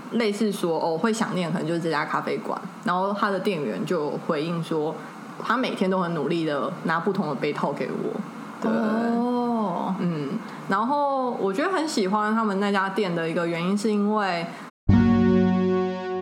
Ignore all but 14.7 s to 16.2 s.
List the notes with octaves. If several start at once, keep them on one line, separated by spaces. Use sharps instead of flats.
G2 F#3 A#3 F#4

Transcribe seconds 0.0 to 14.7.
类似说哦会想念，可能就是这家咖啡馆。然后他的店员就回应说，他每天都很努力的拿不同的杯套给我。对，哦，嗯，然后我觉得很喜欢他们那家店的一个原因，是因为